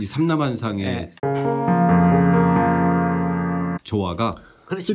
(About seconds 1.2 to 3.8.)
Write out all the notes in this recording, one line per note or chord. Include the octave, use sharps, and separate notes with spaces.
C#3
A#3
F3
F2
C#3
A#3
F3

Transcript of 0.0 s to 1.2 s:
이 삼라만상의 네.